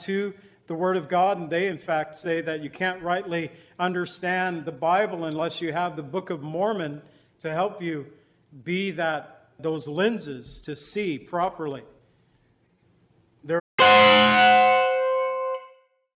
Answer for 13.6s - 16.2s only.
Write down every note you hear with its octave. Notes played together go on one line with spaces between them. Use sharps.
C5 F#5